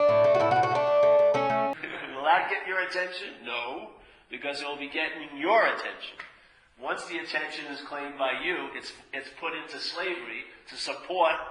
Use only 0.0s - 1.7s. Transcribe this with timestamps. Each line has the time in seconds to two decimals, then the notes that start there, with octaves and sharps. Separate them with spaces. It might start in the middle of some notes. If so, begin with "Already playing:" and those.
Already playing: D4
0.09 A2
0.24 A3
0.35 F#4
0.40 A2 E4
0.51 F#4
0.56 A2
0.63 F#4
0.71 A3 D4
0.87 A3
1.03 A3
1.19 A3
1.34 A3 C#4
1.50 A3